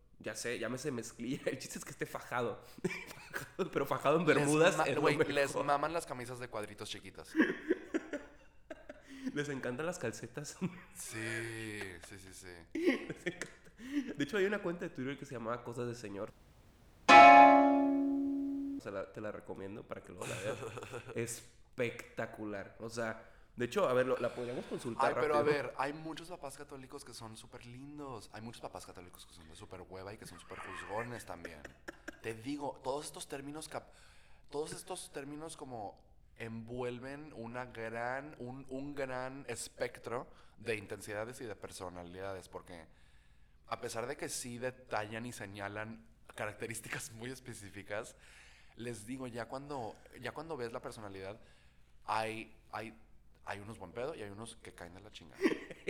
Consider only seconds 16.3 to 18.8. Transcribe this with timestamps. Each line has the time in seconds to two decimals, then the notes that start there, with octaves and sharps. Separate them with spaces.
17.09 C#4 F4 C#5 D5 E5 G#5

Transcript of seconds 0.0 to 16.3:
Ya sé, llámese mezclilla. El chiste es que esté fajado. Pero fajado en Bermudas. Les, ma- les maman las camisas de cuadritos chiquitas. Les encantan las calcetas. Sí, sí, sí, sí. Les encanta. De hecho, hay una cuenta de Twitter que se llamaba Cosas de Señor.